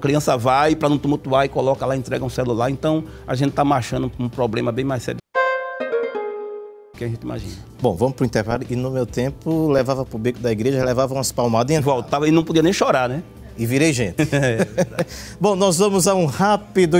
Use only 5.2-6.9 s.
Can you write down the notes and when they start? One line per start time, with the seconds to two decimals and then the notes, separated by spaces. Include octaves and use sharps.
5.35 C5 C#5 F5
5.80 C5 D#5
5.92 A#4 C#5
6.03 C5
6.15 G#4